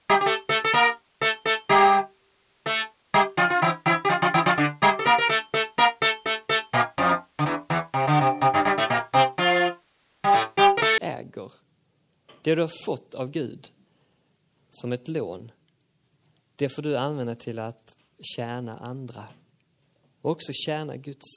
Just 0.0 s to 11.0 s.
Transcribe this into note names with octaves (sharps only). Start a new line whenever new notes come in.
G3 G4
G4
A3 A4
A3 A4
A4
A#3 A#4
A3 A4
A3 A4
G3 G4
A3 A4
G3 G4
F3 F4
F4
E3 E4
E3 E4
G4
F3 F4
F3 F4
E3 E4
F3 F4
D3 D4
G3 G4
A4
A#3 A#4
A#4
A3 A4
A3 A4
A#3 A#4
A3 A4
A3 A4
A3 A4
A#2 A#3
F2 F3
D3
E2 E3
E2 E3
C3
D3
C3
C3
G2 G3
G2 G3
A2 A3
A#2 A#3
C3 C4
F3 F4
G3
A2 A3
G3 G4
A#4
A3 A4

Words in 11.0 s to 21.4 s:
äger, det du har fått av Gud som ett lån, det får du använda till att tjäna andra. Och också tjäna Guds